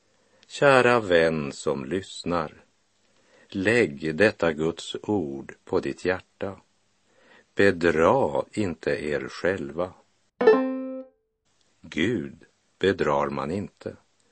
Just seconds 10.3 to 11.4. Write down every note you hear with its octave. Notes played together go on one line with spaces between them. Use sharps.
B3
A4
C4